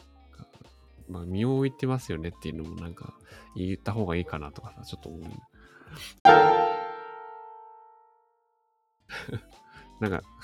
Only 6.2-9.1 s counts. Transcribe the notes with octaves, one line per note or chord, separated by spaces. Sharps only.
A4 A#4 F5 G5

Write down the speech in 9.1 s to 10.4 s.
なんか、